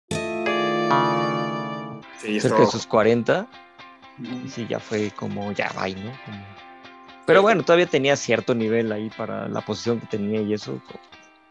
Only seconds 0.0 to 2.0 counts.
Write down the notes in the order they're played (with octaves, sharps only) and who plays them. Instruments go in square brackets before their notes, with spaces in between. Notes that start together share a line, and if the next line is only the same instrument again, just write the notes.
[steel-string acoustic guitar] A3 E4 D#5 [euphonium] F4
[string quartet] D#3 D5 [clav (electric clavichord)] G#4
[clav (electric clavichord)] C#3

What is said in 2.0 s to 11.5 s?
cerca de sus 40. Y sí, ya fue como, ya va, ¿no? Pero bueno, todavía tenía cierto nivel ahí para la posición que tenía y eso